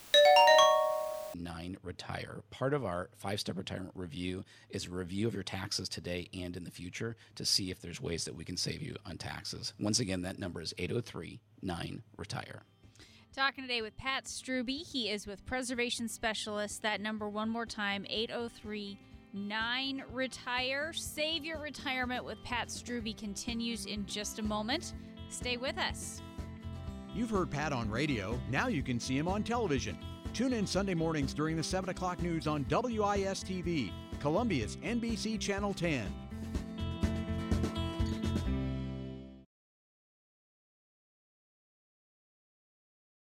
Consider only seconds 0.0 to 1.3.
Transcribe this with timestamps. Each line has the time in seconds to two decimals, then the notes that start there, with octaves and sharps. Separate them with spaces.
0.14 D5
0.25 F#5
0.36 A#5
0.47 D#5
0.59 C#6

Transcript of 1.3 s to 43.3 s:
9 Retire. Part of our five step retirement review is a review of your taxes today and in the future to see if there's ways that we can save you on taxes. Once again, that number is 803 9 Retire. Talking today with Pat Strubbe. He is with Preservation Specialist. That number, one more time, 803 9 Retire. Save your retirement with Pat Strubbe continues in just a moment. Stay with us. You've heard Pat on radio. Now you can see him on television. Tune in Sunday mornings during the 7 o'clock news on WIS TV, Columbia's NBC Channel 10.